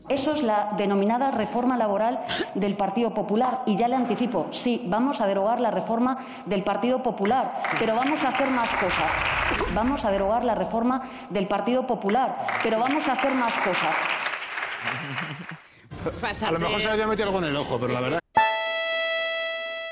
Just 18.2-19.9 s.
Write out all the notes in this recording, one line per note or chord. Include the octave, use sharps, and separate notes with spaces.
E5 A5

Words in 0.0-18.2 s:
Eso es la denominada reforma laboral del Partido Popular. Y ya le anticipo, sí, vamos a derogar la reforma del Partido Popular, pero vamos a hacer más cosas. Vamos a derogar la reforma del Partido Popular, pero vamos a hacer más cosas. Bastante- A lo mejor se le había metido algo en el ojo, pero la verdad